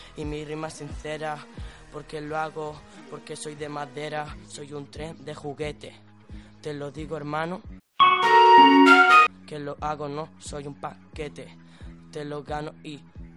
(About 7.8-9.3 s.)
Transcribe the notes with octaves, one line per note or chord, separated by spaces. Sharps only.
F#4 C#6
F#4 A4 A#4 A#5
C#4 F#4
F#5 F6
A#4 D#6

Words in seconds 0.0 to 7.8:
y mi rima es sincera, porque lo hago, porque soy de madera. Soy un tren de juguete. Te lo digo, hermano,